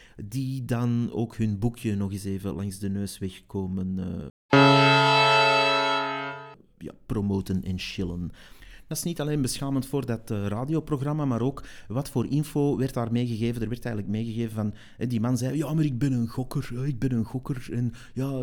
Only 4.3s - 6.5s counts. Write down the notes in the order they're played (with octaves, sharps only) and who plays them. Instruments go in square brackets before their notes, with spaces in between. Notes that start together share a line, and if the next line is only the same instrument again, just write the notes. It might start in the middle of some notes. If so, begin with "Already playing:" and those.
[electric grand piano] C#3 [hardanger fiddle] A4 E5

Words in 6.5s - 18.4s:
ja, promoten en chillen. Dat is niet alleen beschamend voor dat uh, radioprogramma, maar ook wat voor info werd daar meegegeven. Er werd eigenlijk meegegeven van, die man zei, ja, maar ik ben een gokker, ik ben een gokker en ja,